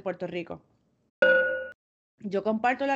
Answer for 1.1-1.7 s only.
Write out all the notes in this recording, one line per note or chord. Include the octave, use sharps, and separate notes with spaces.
C5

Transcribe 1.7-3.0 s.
Yo comparto la,